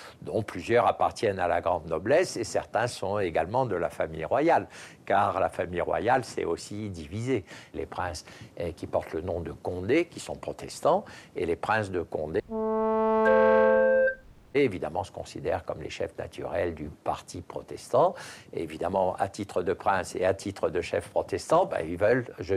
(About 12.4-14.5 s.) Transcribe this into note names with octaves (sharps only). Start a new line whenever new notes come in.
A3
C5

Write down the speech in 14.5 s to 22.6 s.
évidemment, se considèrent comme les chefs naturels du parti protestant. évidemment, à titre de prince et à titre de chef protestant, ben, ils veulent, je